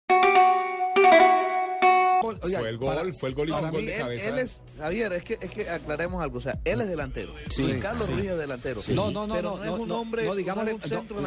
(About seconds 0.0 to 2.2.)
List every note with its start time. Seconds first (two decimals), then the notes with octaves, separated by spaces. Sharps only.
0.10 F#4
0.23 G4
0.35 F#4
0.96 G4
1.04 F#4
1.12 E4
1.20 F#4
1.82 F#4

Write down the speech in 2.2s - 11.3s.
oiga, Fue el gol, para- fue el gol y fue un gol mí- de Él, cabeza. él es, Javier, es que, es que aclaremos algo. O sea, él es delantero. Sí, Carlos sí. Ruiz es delantero. No, no, no, Pero no, es un hombre, no, no digámosle, es un centro no,